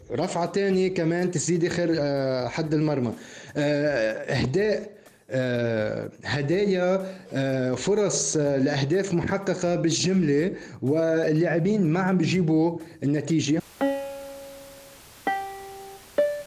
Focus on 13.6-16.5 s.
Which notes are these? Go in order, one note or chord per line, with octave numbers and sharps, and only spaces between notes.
C#4
G4
D5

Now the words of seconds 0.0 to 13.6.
رفعة تانية كمان تسديده خير آه حد المرمى. آه إهداء هدايا آه، فرص آه، لأهداف محققة بالجملة واللاعبين ما عم بيجيبوا النتيجة.